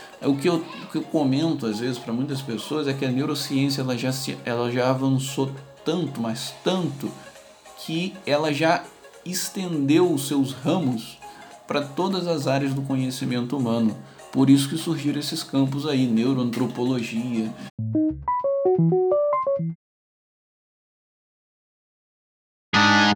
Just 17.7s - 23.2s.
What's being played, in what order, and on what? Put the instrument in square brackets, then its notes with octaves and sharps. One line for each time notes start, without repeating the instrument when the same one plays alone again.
[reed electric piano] A2
D#4
C#2
B5
C#5
F#4
E3
F#4
D5
C6
C#5
E3
[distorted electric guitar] G#2 G#4 [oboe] D4